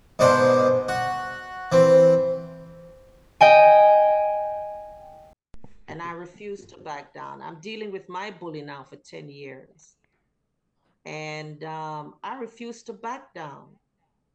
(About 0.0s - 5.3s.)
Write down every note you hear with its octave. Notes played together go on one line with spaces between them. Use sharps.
G#2 B2 D4 C5
F#4
E3 C4
D#5 G5 G#5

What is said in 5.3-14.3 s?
And I refuse to back down. I'm dealing with my bully now for 10 years. And um, I refuse to back down.